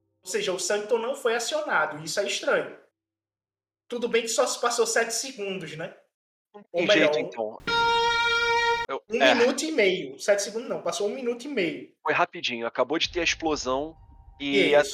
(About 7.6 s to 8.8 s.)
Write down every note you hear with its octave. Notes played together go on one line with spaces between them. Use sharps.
A#4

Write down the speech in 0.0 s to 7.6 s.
Ou seja, o Sancton não foi acionado. Isso é estranho. Tudo bem que só se passou 7 segundos, né? Ou Tem melhor, jeito, então.